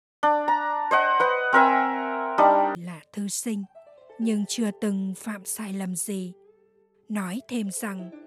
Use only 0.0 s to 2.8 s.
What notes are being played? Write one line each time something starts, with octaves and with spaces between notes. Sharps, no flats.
D4
A#5
C5 D#5 F#5
B4 F#5
C4 A#4 E5 G#5
G3 D4 D#4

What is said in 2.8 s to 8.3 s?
là thư sinh, nhưng chưa từng phạm sai lầm gì. Nói thêm rằng